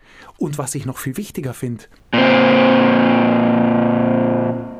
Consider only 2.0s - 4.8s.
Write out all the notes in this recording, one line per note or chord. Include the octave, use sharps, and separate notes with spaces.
A#2 C4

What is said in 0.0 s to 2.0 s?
Und was ich noch viel wichtiger finde,